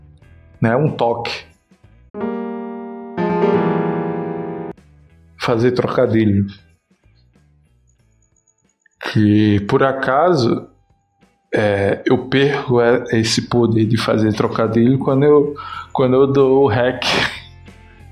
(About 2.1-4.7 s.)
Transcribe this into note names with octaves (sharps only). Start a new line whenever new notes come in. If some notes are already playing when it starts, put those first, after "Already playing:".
G#3
G3 A#3
F3 G#3
F3 G#3
G3 A#3
E3 G3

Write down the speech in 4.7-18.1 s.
fazer trocadilho, que por acaso é, eu perco esse poder de fazer trocadilho quando eu, quando eu dou o hack